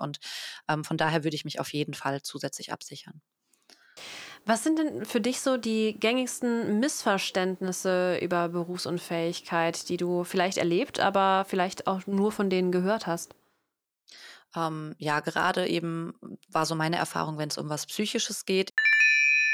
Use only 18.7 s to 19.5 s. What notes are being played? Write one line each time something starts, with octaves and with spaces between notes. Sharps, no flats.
A6
D7
A6
D#7